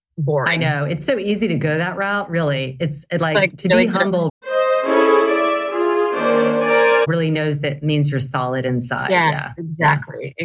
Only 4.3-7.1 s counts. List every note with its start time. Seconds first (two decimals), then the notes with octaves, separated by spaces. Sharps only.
4.46 C5 D#5
4.85 C#4 E4 G#4 A4
5.28 D5 E5
5.69 F4 G#4
6.12 D#3 A#3 C#4 D4 C5 D5
6.61 A#4 C5 D5 G#5